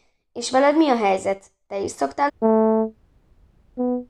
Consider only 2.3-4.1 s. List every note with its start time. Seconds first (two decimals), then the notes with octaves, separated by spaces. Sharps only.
2.42 A3
3.78 B3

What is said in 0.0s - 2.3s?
És veled mi a helyzet? Te is szoktál